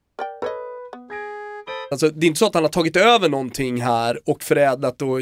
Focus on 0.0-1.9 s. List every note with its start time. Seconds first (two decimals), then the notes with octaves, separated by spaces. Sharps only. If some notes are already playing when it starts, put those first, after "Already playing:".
0.19 A#4 D5 G5
0.42 A4 B4 C#5 D#5
0.93 B3
1.10 G#4 G#6 A#6 D7
1.67 A4 C5 B5 D#6 D7 G7